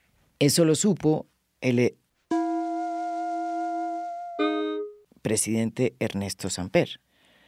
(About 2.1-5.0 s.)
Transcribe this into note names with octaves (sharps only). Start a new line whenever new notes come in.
E4 F5
D#4 G#4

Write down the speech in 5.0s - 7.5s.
presidente Ernesto Samper.